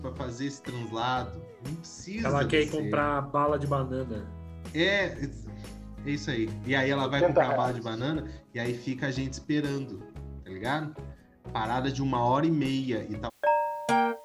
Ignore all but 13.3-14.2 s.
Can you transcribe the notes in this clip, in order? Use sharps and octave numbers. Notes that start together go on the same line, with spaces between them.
D5 A#5
A#3 G5